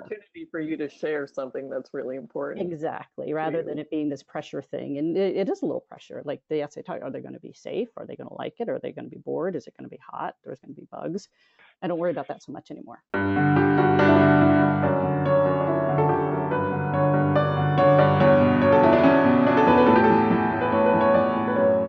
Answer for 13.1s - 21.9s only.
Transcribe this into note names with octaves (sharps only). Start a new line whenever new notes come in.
G2
D3
D3 G4
G2 F#4
G2 D4
E4
D3 D4
D3 E4
G2
F#2 D5
D3
D3 C#5
F#2
D4
F#2 E4
D3
A4
D3 G4
F#2
G2 B4
D3
D3 C#5
G2
G2 D5
D3
D3 C#5
G2 D5
E2 C#5
B2
B2 C#5
A4
E2 E4
D4
E2 C#4
B2
B2 D4
A4
E2 B4
B4
A2 A4
G4
A4
E3
E3
A2
B4
A2 C#5
B4
E3
C#5
E3 D5
A2
B4
F#2 C#5